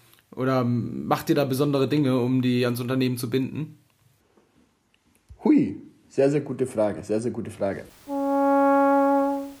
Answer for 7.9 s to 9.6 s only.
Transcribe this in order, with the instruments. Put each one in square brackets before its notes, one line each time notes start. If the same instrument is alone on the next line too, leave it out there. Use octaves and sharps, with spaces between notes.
[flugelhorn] C#4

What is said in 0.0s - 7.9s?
oder macht ihr da besondere Dinge, um die ans Unternehmen zu binden? Hui, sehr, sehr gute Frage, sehr, sehr gute Frage.